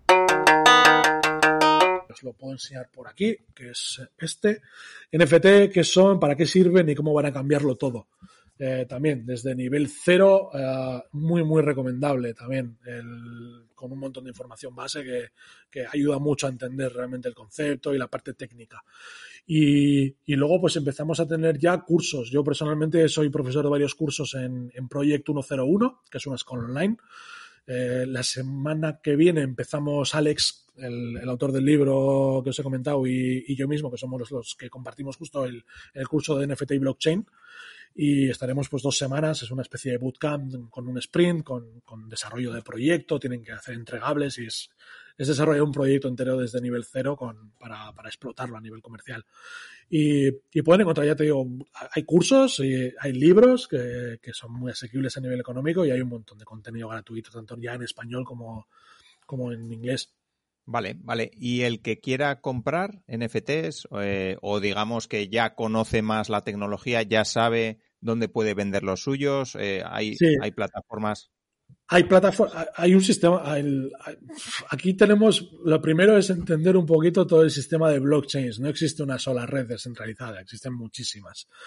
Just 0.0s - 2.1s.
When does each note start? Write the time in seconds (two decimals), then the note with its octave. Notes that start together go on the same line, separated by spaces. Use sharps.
0.09 F#3
0.29 D#3
0.47 D#3
0.66 B3
0.85 D#3
1.04 D#3
1.23 D#3
1.43 D#3
1.61 D#4
1.80 F#3